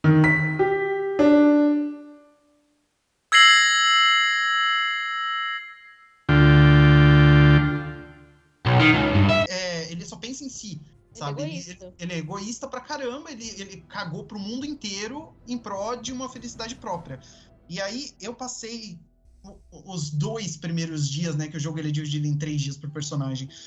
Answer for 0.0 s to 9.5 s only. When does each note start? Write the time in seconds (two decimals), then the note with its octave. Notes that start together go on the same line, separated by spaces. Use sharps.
0.04 D#3
0.24 B6
0.59 G4
1.19 D4
3.32 E6 G#6 A#6 C7 F#7
6.29 D2 D3 F4 G5
8.66 B1
8.80 D#3
8.94 C#2
9.15 G2
9.30 E5